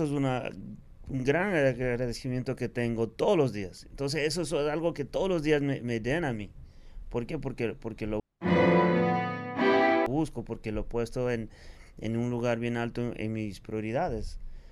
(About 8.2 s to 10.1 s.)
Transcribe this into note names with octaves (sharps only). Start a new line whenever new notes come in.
F2 A2 D3 F3 F#3 B4
B3
B3 C#4 E4 G4